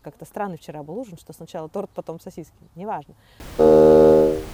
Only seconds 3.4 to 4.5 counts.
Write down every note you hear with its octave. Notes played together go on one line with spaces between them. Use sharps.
D#2